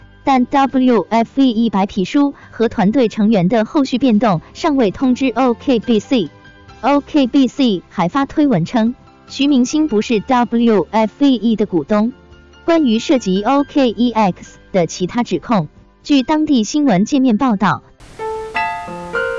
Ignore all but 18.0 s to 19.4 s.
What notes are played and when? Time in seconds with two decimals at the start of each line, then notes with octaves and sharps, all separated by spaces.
18.19 A4
18.54 F5 A5 D#6 G#6 B6 E7
18.88 F3
19.13 A#4 C5 F6 F#6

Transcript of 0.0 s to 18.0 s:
但 WFE 白皮书和团队成员的后续变动尚未通知 OKBC。OKBC 还发推文称，徐明星不是 WFE 的股东。关于涉及 OKEX 的其他指控，据当地新闻界面报道，